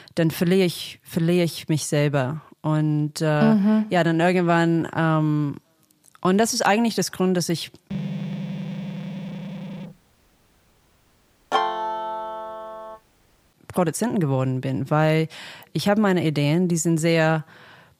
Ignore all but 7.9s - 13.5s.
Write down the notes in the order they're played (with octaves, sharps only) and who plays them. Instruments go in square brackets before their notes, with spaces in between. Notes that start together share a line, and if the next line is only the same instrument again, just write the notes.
[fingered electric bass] D3 E3 F#3 G3
[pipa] F3 A3 G5 C6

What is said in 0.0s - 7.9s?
dann verliere ich, verliere ich mich selber. Und äh, ja, dann irgendwann, ähm, und das ist eigentlich das Grund, dass ich